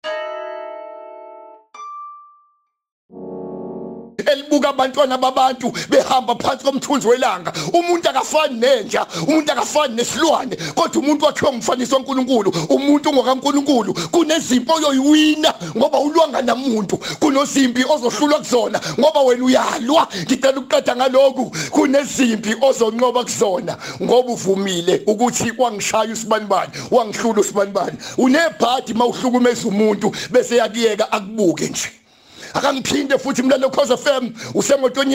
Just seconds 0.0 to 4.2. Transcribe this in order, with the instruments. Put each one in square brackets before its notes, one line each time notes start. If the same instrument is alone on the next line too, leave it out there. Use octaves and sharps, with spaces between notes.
[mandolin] D#4 E4 F#4 A4
D6
[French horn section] D#2 F#3 G3 A3 A#3 C#4